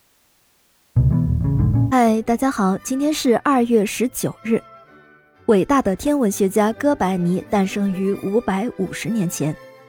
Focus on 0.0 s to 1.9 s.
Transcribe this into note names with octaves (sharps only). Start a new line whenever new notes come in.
C#2 B2
E3 G#3 B3
D#1
A1 C#3
F1 B1 G#2 D3
A#2 C#4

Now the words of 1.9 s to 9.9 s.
嗨，大家好，今天是二月十九日。伟大的天文学家哥白尼诞生于五百五十年前，